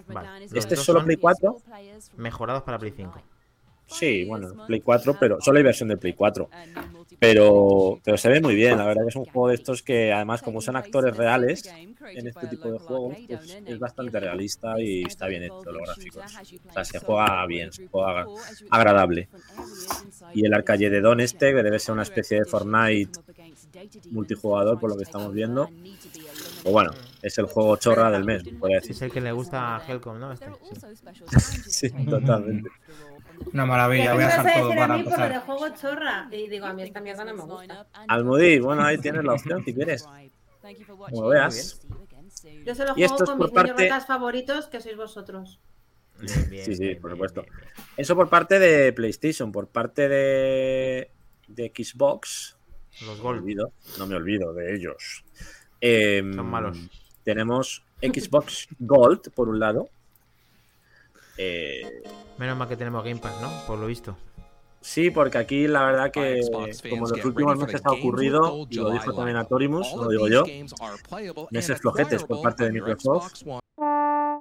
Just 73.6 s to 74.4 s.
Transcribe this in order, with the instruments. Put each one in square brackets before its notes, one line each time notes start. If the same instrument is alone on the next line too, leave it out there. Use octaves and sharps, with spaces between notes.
[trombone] D4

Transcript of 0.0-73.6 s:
Vale. Este es solo Play 4. Mejorados para Play 5. Sí, bueno, Play 4, pero solo hay versión de Play 4. Pero, pero se ve muy bien, la verdad que es un juego de estos que además como son actores reales en este tipo de juegos, pues es bastante realista y está bien hecho los gráficos. O sea, se juega bien, se juega agradable. Y el Arcade de Don este, que debe ser una especie de Fortnite multijugador por lo que estamos viendo. O bueno, es el juego chorra del mes, podría decir. Es el que le gusta a Helcom, ¿no? Este, Sí, sí. totalmente. Una maravilla, voy a ¿Qué me dejar todo decir a para mí juego chorra? Y digo, a mí esta mierda no me gusta. Almudí, bueno, ahí tienes la opción si quieres. Como veas. Yo solo juego con por mis niños parte- ratas favoritos, que sois vosotros. Bien, bien, Sí, sí, bien, por bien, supuesto. bien, bien. Eso por parte de PlayStation, por parte de, de Xbox. Los No me Gold olvido, no me olvido de ellos. Em, son malos. Tenemos Xbox Gold, por un lado. Eh, Menos mal que tenemos Game Pass, ¿no? Por lo visto. Sí, porque aquí la verdad que como en los últimos meses ha ocurrido, y lo dijo también Atorimus, lo digo yo, meses flojetes por parte de Microsoft,